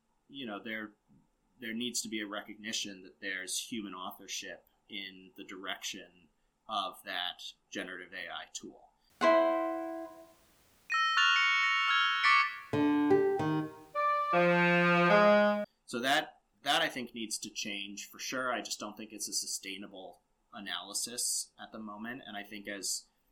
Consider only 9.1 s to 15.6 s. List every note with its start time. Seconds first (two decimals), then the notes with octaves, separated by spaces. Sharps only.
9.21 E4 C5 F#5
10.90 E6 A#6 D#7
11.17 C#6 F6 F#6 A6 F7
11.36 C#7
11.63 A#6
11.88 E6 F6 G#6
12.23 C#6 D6 A6 B6 C#7 D7
12.73 D3
13.10 G4
13.39 D#3
13.95 D5
14.33 F3
15.10 G#3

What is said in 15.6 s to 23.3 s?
So that that I think needs to change for sure. I just don't think it's a sustainable analysis at the moment, and I think as